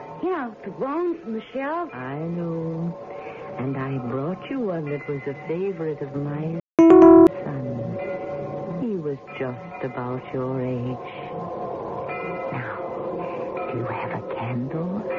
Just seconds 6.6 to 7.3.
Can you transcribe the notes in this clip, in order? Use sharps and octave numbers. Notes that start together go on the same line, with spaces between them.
E4
F#4
E4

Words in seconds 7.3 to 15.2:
son. He was just about your age. Now, do you have a candle